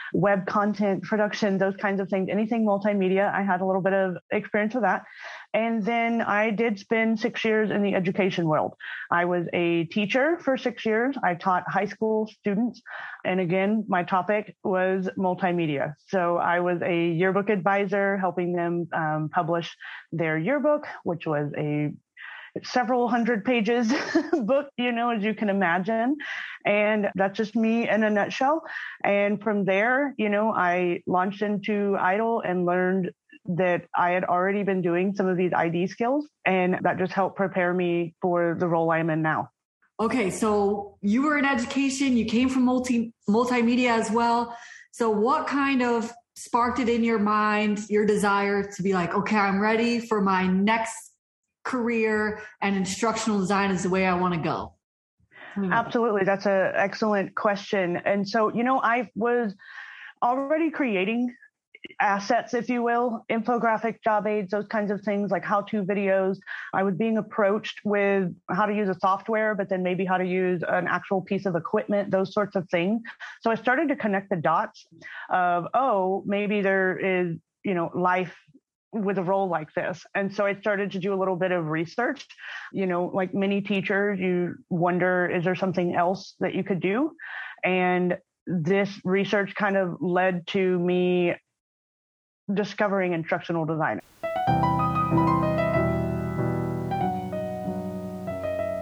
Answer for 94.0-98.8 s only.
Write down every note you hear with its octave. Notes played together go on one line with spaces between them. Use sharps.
E5
F#5
E2 C3 E3 G3 G5
B5
D#6
D#6
E2 C3 E3 G3
B5
C6
D#5
E5
E2 B2 G3 E5
E2 B2 G3
G5
G2 F#3 F#5
D#5
G2 F#3
F#2 F#3 E5
D#5
E5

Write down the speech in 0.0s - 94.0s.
web content production, those kinds of things, anything multimedia. I had a little bit of experience with that. And then I did spend six years in the education world. I was a teacher for six years. I taught high school students. And again, my topic was multimedia. So I was a yearbook advisor, helping them um, publish their yearbook, which was a several hundred pages book, you know, as you can imagine. And that's just me in a nutshell. And from there, you know, I launched into Idol and learned that I had already been doing some of these ID skills and that just helped prepare me for the role I'm in now. Okay. So you were in education, you came from multi, multimedia as well. So what kind of sparked it in your mind, your desire to be like, okay, I'm ready for my next career and instructional design is the way I want to go? Hmm. Absolutely. That's an excellent question. And so, you know, I was already creating assets, if you will, infographic job aids, those kinds of things like how to videos. I was being approached with how to use a software, but then maybe how to use an actual piece of equipment, those sorts of things. So I started to connect the dots of, oh, maybe there is, you know, life with a role like this. And so I started to do a little bit of research. You know, like many teachers, you wonder, is there something else that you could do? And this research kind of led to me discovering instructional design.